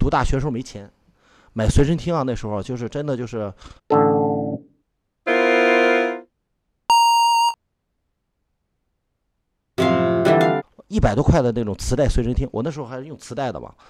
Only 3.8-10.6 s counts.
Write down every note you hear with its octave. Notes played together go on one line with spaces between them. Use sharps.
A1 D3 A4
B3 E4 F4 A#4 C5
A#5
F#2 A2 C3 F3 C4 F5
D3 E3 G3 C4 E5
F5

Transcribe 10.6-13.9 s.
一百多块的那种磁带随身听，我那时候还是用磁带的嘛，